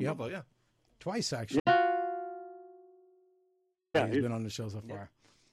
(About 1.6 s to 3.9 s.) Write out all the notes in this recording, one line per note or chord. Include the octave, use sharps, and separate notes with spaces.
F4 F#4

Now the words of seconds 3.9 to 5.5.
Yeah, he's it- been on the show so far.